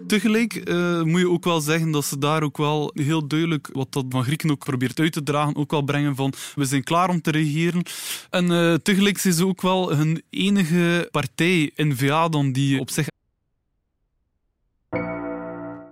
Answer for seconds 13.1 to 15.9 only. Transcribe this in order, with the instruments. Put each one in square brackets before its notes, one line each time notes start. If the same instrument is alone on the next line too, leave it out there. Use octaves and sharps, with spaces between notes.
[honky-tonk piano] A#1 B4 C#7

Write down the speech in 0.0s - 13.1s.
Tegelijk eh, moet je ook wel zeggen dat ze daar ook wel heel duidelijk, wat dat van Grieken ook probeert uit te dragen, ook wel brengen van we zijn klaar om te regeren. En eh, tegelijk zijn ze ook wel hun enige partij, N-VA, dan die op zich